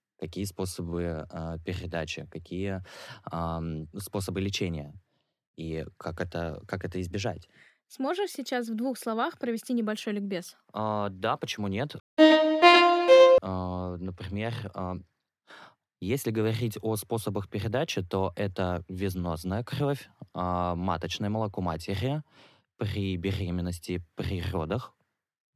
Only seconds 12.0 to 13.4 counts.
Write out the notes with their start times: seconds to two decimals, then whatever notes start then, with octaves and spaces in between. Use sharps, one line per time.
12.19 D#4
12.62 F4
13.08 C5